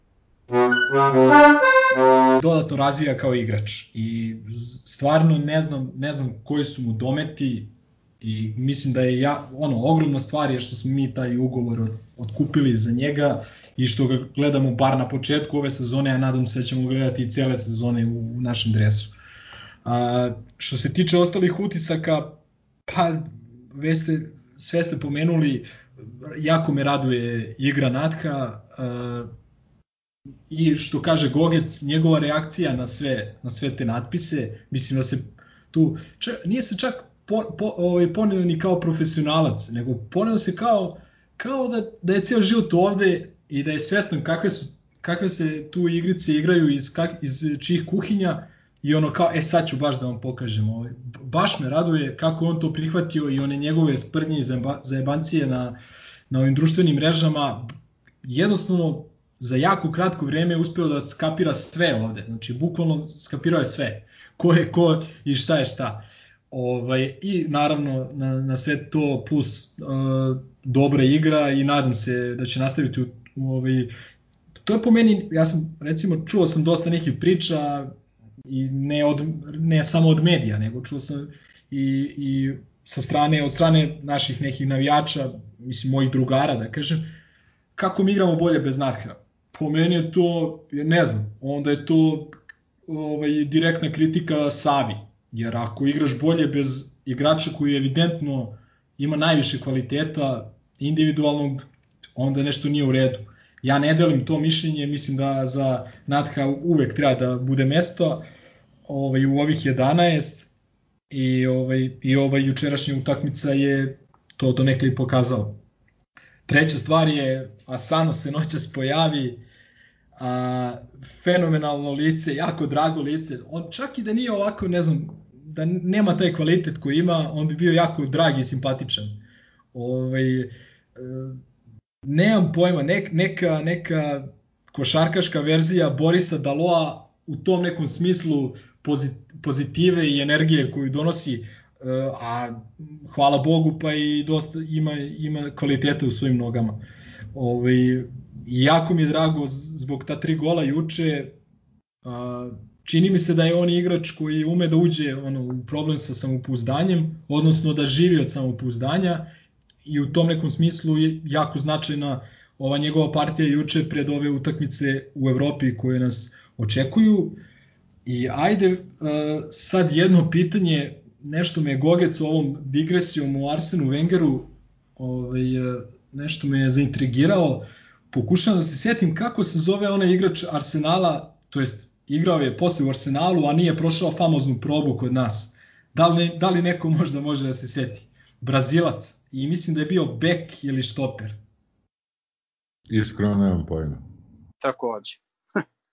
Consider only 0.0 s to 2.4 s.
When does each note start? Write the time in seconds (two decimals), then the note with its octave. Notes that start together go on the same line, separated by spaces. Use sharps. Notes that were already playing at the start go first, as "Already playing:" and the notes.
0.51 B2
0.72 F#6
0.91 C#3
1.11 C3
1.30 D4
1.62 C5
1.94 C3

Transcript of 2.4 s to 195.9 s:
dodatno razvija kao igrač i stvarno ne znam, ne znam koji su mu dometi i mislim da je ja, ono, ogromna stvar je što smo mi taj ugovor otkupili za njega i što ga gledamo bar na početku ove sezone, a nadam se da ćemo gledati i cele sezone u, u našem dresu. A, što se tiče ostalih utisaka, pa veste, sve ste pomenuli, jako me raduje igra Natka, a, i što kaže Gogec, njegova reakcija na sve, na sve te natpise, mislim da se tu, čak, nije se čak po, po, ovaj, poneo ni kao profesionalac, nego poneo se kao, kao da, da je ceo život ovde i da je svestan kakve, su, kakve se tu igrice igraju iz, kak, iz čih kuhinja i ono kao, e sad ću baš da vam pokažem. Ovaj. Baš me raduje kako on to prihvatio i one njegove sprdnje i zajebancije na, na ovim društvenim mrežama. Jednostavno, za jako kratko vreme uspeo da skapira sve ovde. Znači, bukvalno skapirao je sve. Ko je ko i šta je šta. Ovaj, I naravno na, na sve to plus uh, dobra igra i nadam se da će nastaviti u ovaj, to je po meni, ja sam recimo čuo sam dosta nekih priča i ne, od, ne samo od medija, nego čuo sam i, i sa strane, od strane naših nekih navijača, mislim mojih drugara da kažem, kako mi igramo bolje bez Natha? Po meni je to, ne znam, onda je to ovaj, direktna kritika Savi, jer ako igraš bolje bez igrača koji evidentno ima najviše kvaliteta individualnog, onda nešto nije u redu. Ja ne delim to mišljenje, mislim da za Natha uvek treba da bude mesto ovaj, u ovih 11 i ovaj, i ovaj jučerašnja utakmica je to donekle i pokazao. Treća stvar je, Asano se noćas pojavi, a, fenomenalno lice, jako drago lice. On čak i da nije ovako, ne znam, da nema taj kvalitet koji ima, on bi bio jako drag i simpatičan. Ovaj, e, nemam pojma, nek, neka, neka košarkaška verzija Borisa Daloa u tom nekom smislu pozitive i energije koju donosi, e, a hvala Bogu pa i dosta ima, ima kvaliteta u svojim nogama. Ovaj, jako mi je drago zbog ta tri gola juče. Čini mi se da je on igrač koji ume da uđe ono, u problem sa samopouzdanjem, odnosno da živi od samopouzdanja i u tom nekom smislu je jako značajna ova njegova partija juče pred ove utakmice u Evropi koje nas očekuju. I ajde sad jedno pitanje, nešto me je Gogec ovom digresijom u Arsenu Wengeru ovaj, nešto me je zaintrigirao pokušavam da se setim kako se zove onaj igrač Arsenala, to jest igrao je posle u Arsenalu, a nije prošao famoznu probu kod nas. Da li, da li neko možda može da se seti? Brazilac. I mislim da je bio bek ili štoper. Iskreno nemam pojma. Takođe.